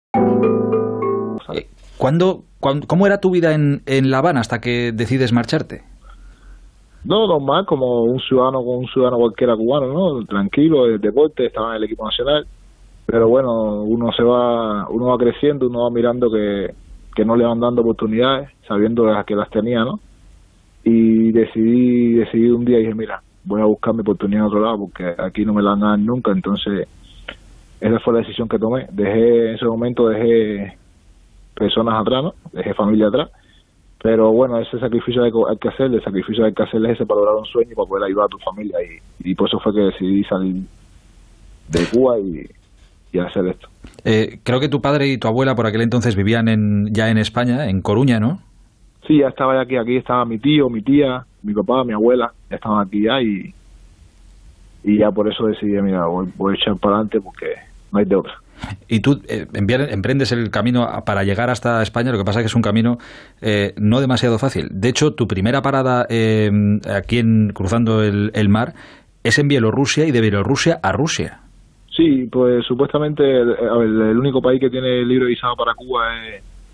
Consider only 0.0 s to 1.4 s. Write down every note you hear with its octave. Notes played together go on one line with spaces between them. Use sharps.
A2 G3 B3 F#4 G5
A4
A4
G4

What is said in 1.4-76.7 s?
Eh, ¿cuándo, cómo era tu vida en, en La Habana hasta que decides marcharte? No, normal, como un ciudadano con un ciudadano cualquiera cubano, ¿no? Tranquilo, el deporte, estaba en el equipo nacional pero bueno, uno se va, uno va creciendo, uno va mirando que, que no le van dando oportunidades, sabiendo que las tenía, ¿no? Y decidí, decidí un día y dije, mira, voy a buscar mi oportunidad en otro lado porque aquí no me la van a dar nunca, entonces esa fue la decisión que tomé. Dejé, en ese momento dejé personas atrás, ¿no? Dejé familia atrás, pero bueno, ese sacrificio hay que hacer, el sacrificio hay que hacer es ese para lograr un sueño y para poder ayudar a tu familia y, y por eso fue que decidí salir de Cuba y y hacer esto. Eh, creo que tu padre y tu abuela por aquel entonces vivían en, ya en España, en Coruña, ¿no? Sí, ya estaba aquí, aquí estaba mi tío, mi tía, mi papá, mi abuela, ya estaban aquí ya y, y ya por eso decidí, mira, voy, voy a echar para adelante porque no hay de otra. Y tú eh, emprendes el camino para llegar hasta España, lo que pasa es que es un camino eh, no demasiado fácil. De hecho, tu primera parada eh, aquí en cruzando el, el, mar es en Bielorrusia y de Bielorrusia a Rusia. Sí, pues supuestamente el, el único país que tiene libre visado para Cuba es,